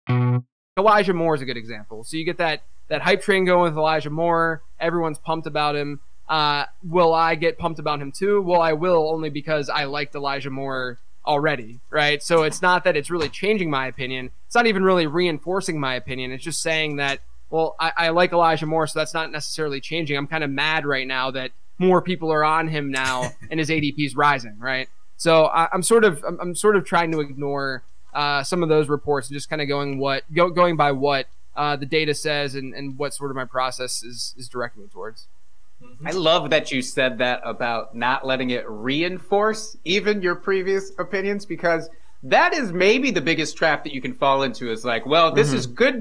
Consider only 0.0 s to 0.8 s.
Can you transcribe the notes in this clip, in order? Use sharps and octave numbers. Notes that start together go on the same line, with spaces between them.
B2